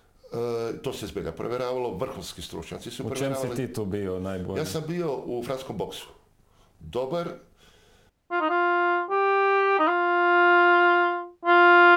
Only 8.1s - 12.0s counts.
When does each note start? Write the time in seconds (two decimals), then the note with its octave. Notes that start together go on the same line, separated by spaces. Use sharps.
8.32 F4
8.41 D#4
8.49 F4
9.10 G4
9.79 D#4
9.88 F4
11.45 F4